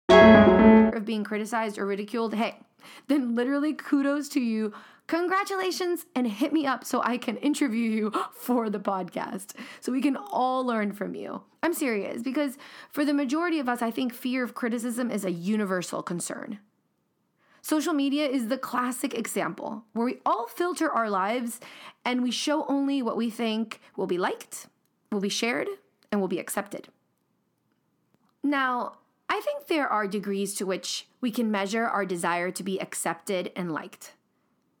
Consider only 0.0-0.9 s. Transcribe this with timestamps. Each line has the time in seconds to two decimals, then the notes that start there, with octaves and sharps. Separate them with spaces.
0.09 F#3 G#4 C#5 E5
0.21 A3
0.35 G#3
0.47 F#3
0.59 A3